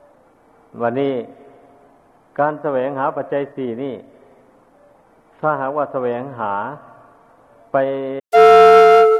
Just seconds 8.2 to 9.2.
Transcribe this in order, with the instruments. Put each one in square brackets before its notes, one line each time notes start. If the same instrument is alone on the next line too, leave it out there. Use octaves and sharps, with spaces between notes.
[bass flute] A4 [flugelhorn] F5